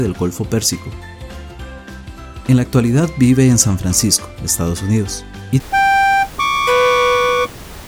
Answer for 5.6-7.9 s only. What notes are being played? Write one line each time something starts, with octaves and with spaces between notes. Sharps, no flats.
G5
C#6 D6
B4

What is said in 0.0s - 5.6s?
del Golfo Pérsico. En la actualidad vive en San Francisco, Estados Unidos, y